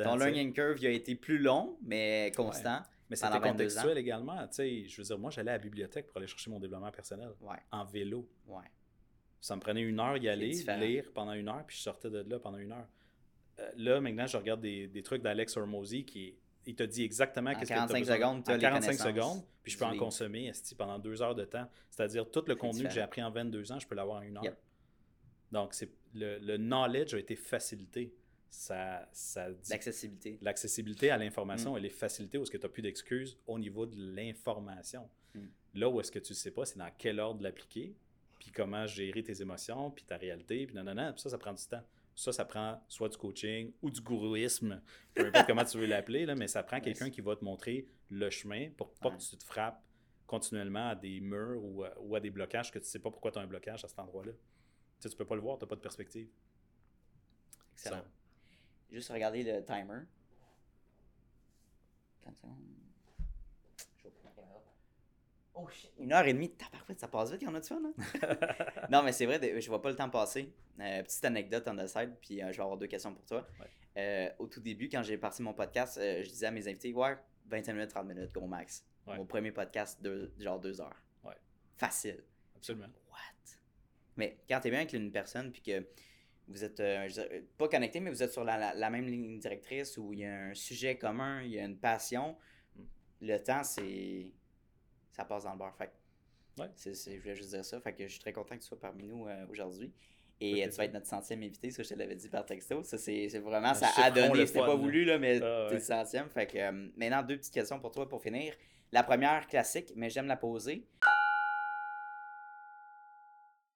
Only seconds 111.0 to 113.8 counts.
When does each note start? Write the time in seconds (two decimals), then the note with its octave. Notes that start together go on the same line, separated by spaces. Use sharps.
111.02 G#5 F6 F#6